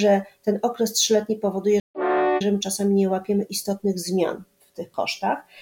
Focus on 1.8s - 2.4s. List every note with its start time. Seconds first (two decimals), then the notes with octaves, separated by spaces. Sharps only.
1.97 A2 F3 D4 F#4